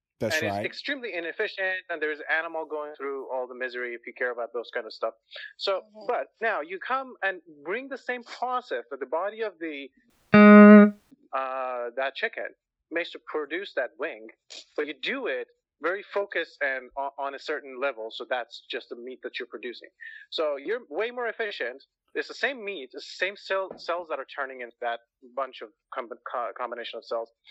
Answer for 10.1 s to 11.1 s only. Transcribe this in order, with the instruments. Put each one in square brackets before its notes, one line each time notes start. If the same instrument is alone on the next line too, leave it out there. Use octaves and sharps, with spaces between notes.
[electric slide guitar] G#3